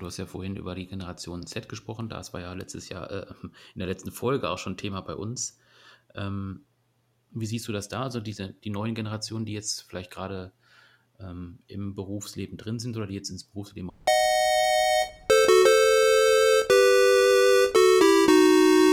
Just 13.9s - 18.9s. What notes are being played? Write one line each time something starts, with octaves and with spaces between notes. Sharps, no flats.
D#5 F#5
A4 C5
F#4 A4
A4 C5
G4 B4
F#4 A4
E4 G4
D#4 F#4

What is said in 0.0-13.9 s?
du hast ja vorhin über die Generation Z gesprochen, das war ja letztes Jahr äh, in der letzten Folge auch schon Thema bei uns. Ähm, wie siehst du das da? Also diese, die neuen Generationen, die jetzt vielleicht gerade ähm, im Berufsleben drin sind oder die jetzt ins Berufsleben